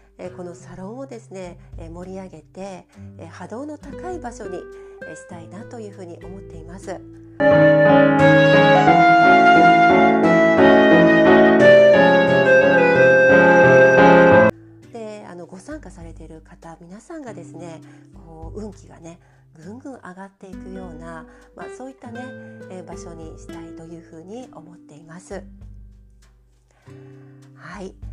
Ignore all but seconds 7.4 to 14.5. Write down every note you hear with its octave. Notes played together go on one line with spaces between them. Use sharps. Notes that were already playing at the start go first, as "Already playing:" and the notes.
Already playing: D#3 G#3 C#4 D5
D#3
G#3 C#4
D#3 C#5
G#3 C#4
F#5
E3 F5
A3 C#4 F#4
E3
A3 C#4 F#4
E3 E5
A3 C#4 F#4 D#5
E3
A3 C#4 F#4
C3 D5
F3 G#3 C#4 C#5
C3 C#5
C5
F3 G#3 C#4 C#5
C5
B4
C3 C5
F3 G#3 C#4
C3
F3 G#3 C#4
A2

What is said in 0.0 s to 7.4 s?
えこのサロンをですねえ盛り上げてえ波動の高い場所にえしたいなというふうに思っています。